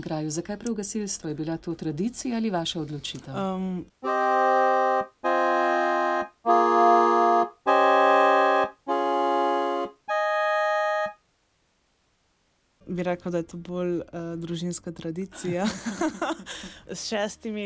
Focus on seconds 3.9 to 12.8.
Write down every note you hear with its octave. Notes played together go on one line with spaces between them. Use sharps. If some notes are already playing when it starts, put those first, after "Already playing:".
C4 G4 C5 D#5
C4 F4 C5 D#5 G#5
A#3 F4 G#4
C#4 G4 C5 D#5 G#5
C#4 F4 G#4
D#5 G#5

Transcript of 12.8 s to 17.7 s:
bi rekla, da je to bolj uh, družinska tradicija. Šestimi